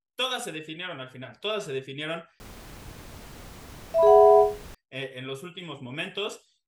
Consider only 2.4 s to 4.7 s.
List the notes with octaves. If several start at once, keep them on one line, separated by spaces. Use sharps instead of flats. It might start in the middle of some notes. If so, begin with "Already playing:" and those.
G#4 E5 F#5 B5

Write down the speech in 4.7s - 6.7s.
eh, en los últimos momentos.